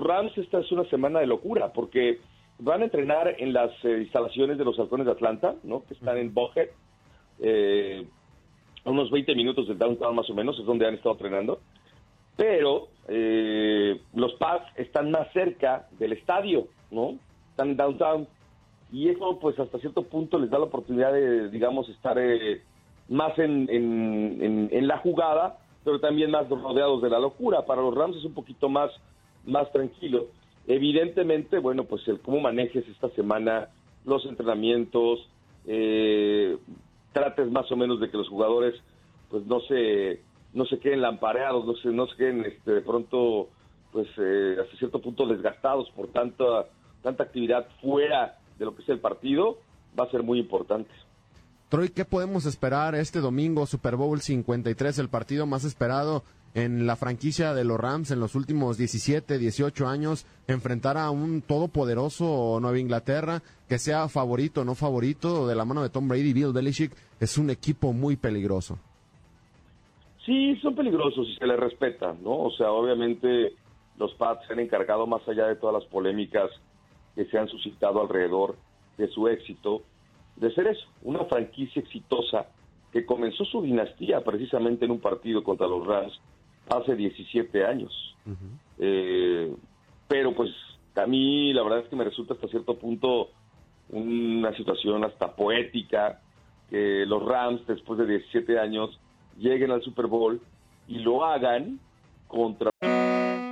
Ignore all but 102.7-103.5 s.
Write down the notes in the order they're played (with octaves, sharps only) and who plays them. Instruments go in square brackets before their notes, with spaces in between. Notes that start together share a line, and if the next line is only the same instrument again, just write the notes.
[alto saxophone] F#3 [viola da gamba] B3 [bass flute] D#5